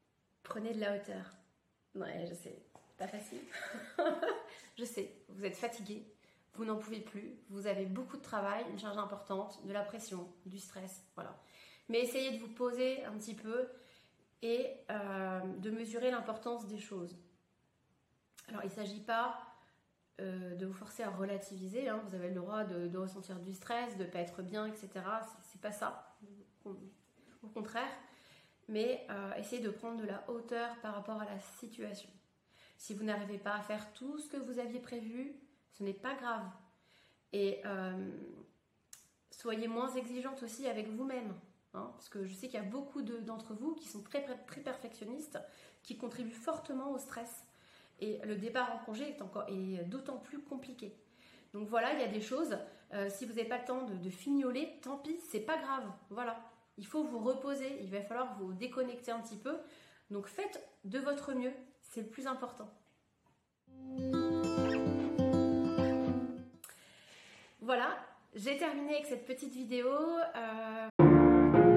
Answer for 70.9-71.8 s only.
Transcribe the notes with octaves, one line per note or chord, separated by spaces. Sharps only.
D2 D3 F3 A#3
A#2 F3 G#3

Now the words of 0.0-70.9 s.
Prenez de la hauteur. Ouais, je sais, pas facile. je sais, vous êtes fatigué, vous n'en pouvez plus, vous avez beaucoup de travail, une charge importante, de la pression, du stress, voilà. Mais essayez de vous poser un petit peu et euh, de mesurer l'importance des choses. Alors, il ne s'agit pas euh, de vous forcer à relativiser, hein. vous avez le droit de, ressentir du stress, de pas être bien, etc. C'est pas ça. Au contraire, mais euh, essayez de prendre de la hauteur par rapport à la situation. Si vous n'arrivez pas à faire tout ce que vous aviez prévu, ce n'est pas grave. Et euh, soyez moins exigeante aussi avec vous-même. Hein, parce que je sais qu'il y a beaucoup d'entre vous qui sont très, très perfectionnistes, qui contribuent fortement au stress. Et le départ en congé est, encore, est d'autant plus compliqué. Donc voilà, il y a des choses. Euh, si vous n'avez pas le temps de, fignoler, tant pis, c'est pas grave. Voilà. Il faut vous reposer, il va falloir vous déconnecter un petit peu. Donc faites de votre mieux, c'est le plus important. Voilà, j'ai terminé avec cette petite vidéo. Euh,